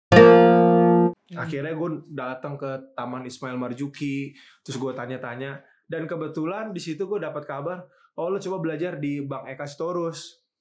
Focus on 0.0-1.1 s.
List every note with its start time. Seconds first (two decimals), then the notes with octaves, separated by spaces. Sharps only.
0.12 F3 A#3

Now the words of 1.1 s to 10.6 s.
hmm. akhirnya gue datang ke Taman Ismail Marzuki terus gue tanya-tanya dan kebetulan di situ gue dapat kabar oh lo coba belajar di Bank Eka Sitorus